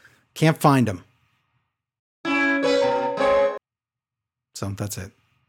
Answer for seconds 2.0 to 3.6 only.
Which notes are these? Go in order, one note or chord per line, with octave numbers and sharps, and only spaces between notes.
C#4 E4
C#4 B4 C#5
B2
G#3 C4 C#5